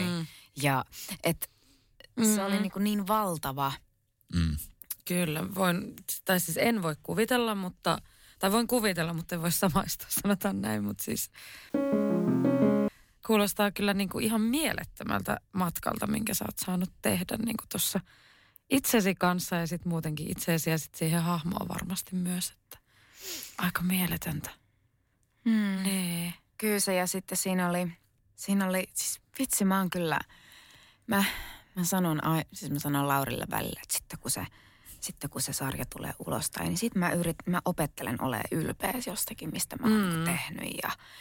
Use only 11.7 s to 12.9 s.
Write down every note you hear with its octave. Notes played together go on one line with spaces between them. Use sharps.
C#4
G#3
F3
C3
C#4
G#3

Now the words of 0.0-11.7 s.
Mm. Ja et mm. se oli niin, kuin niin valtava. Mm. Kyllä, voin, tai siis en voi kuvitella, mutta, tai voin kuvitella, mutta en voi samaistua, sanotaan näin, mutta siis